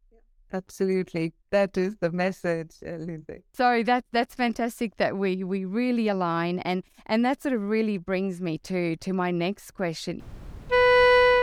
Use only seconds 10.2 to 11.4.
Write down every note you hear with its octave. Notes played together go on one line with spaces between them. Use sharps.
B4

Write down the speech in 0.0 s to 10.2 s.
Absolutely, that is the message, uh, Lizzie. So that that's fantastic that we we really align, and and that sort of really brings me to to my next question.